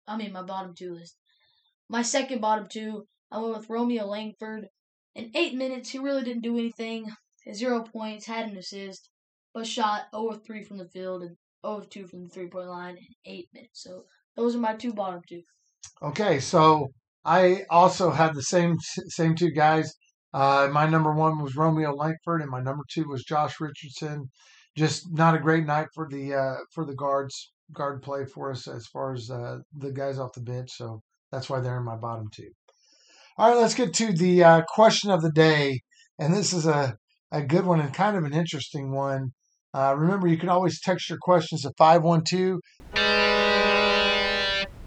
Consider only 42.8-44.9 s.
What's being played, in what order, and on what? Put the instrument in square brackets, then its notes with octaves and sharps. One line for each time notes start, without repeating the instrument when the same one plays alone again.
[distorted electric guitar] G3 [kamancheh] G#3 B4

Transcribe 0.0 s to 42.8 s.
I mean my bottom two list. My second bottom two, I went with Romeo Langford. In eight minutes, he really didn't do anything. Zero points, had an assist, but shot 0 of 3 from the field and 0 of 2 from the three point line in eight minutes. So those are my two bottom two. Okay, so I also had the same same two guys. Uh, my number one was Romeo Langford, and my number two was Josh Richardson. Just not a great night for the uh, for the guards guard play for us as far as uh, the guys off the bench. So that's why they're in my bottom two. All right, let's get to the uh, question of the day, and this is a a good one and kind of an interesting one. Uh, remember, you can always text your questions to 512